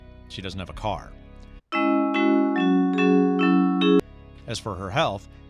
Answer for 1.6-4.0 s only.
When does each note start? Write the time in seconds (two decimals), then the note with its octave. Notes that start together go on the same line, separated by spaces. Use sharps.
1.72 G#3 C#4 E4 D#5
2.14 G#3 C#4 E4 F#4
2.56 F#3 C#4 F#4
2.93 G#4
2.98 F#3 C#4 F#4
3.39 F#3 C#4 E4
3.81 F#3 C#4 E4 G#4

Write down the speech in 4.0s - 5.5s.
As for her health,